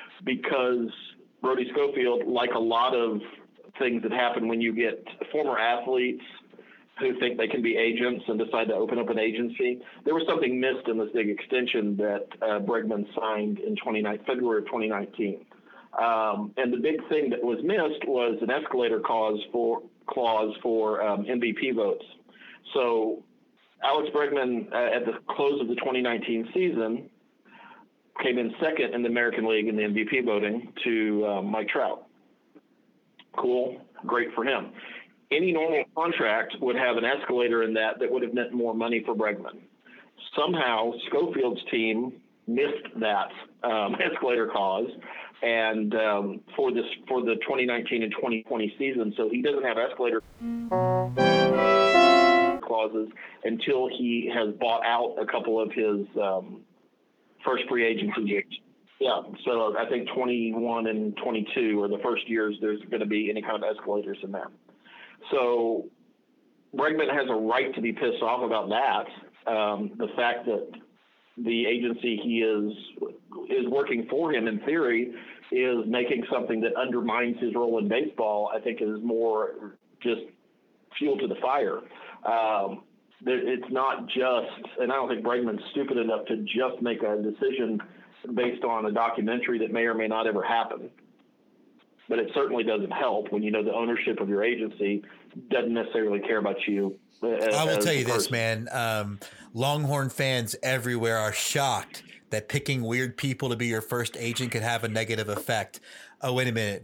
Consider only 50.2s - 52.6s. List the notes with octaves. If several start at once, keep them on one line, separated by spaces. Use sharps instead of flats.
A#3
B2 F#3
C3 E3 G3 B3 C#5 G5
G4 B4 C#5 E5
C4 C#4 F4 F#4